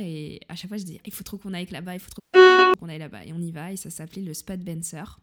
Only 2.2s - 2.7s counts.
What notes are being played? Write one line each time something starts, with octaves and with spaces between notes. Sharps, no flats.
F#4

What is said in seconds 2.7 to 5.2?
qu'on aille là-bas. Et on y va. Et ça s'appelait le Spot Benser.